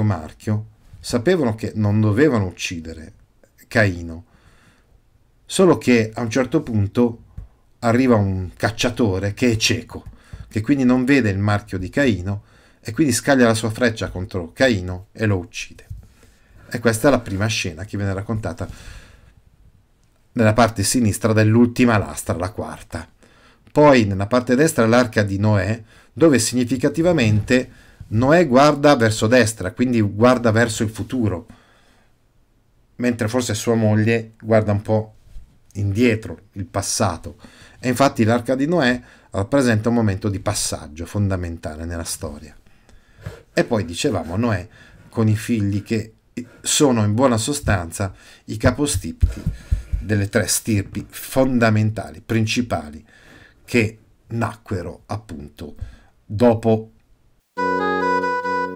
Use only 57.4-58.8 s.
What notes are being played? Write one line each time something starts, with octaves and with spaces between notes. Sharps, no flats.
F#2 B4
G#4
B4
B4
F#2 B4